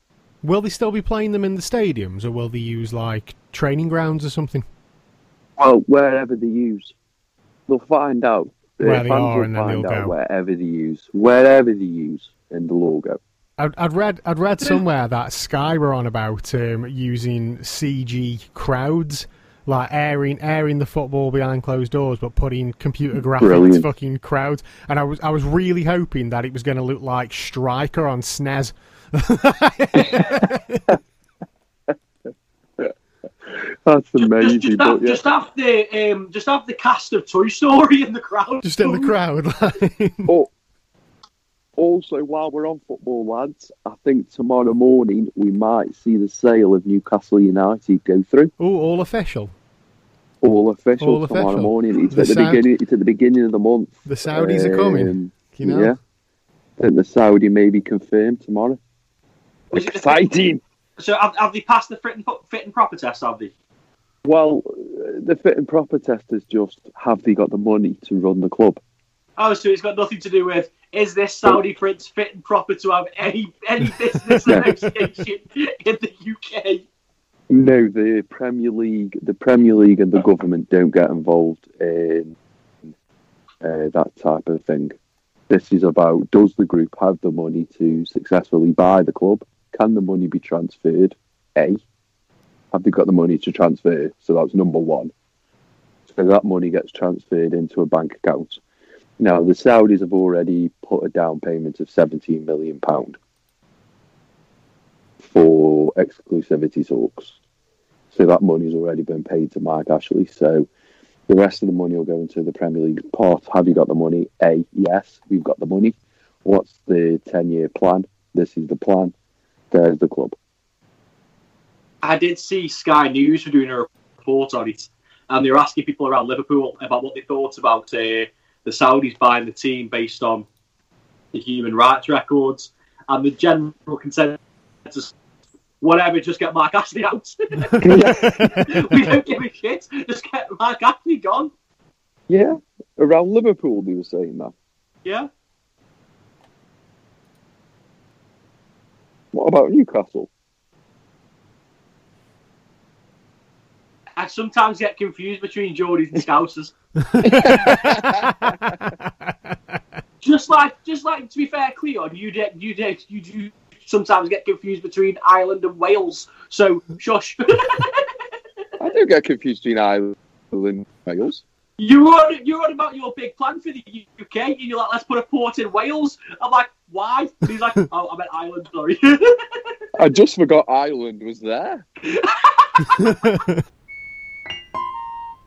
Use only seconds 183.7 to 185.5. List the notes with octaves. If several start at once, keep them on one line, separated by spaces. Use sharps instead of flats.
C#7
B6 F7
B5 C6
A#5